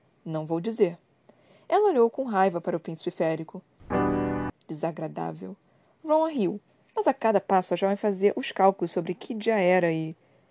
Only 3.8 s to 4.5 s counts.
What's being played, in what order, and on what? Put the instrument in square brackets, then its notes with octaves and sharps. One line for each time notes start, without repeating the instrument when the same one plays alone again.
[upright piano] E2 B2 G3 B3 D4